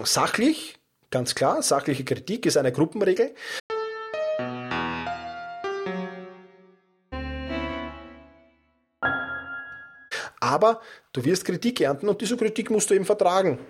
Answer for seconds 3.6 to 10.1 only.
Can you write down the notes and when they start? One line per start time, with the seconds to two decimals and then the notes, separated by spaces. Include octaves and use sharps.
3.70 A4
4.14 D#5
4.39 B2
4.71 E2
5.07 F5
5.64 G4
5.86 F#3
7.12 D2 C4
7.47 B3 C#4 E4
9.03 F6 G#6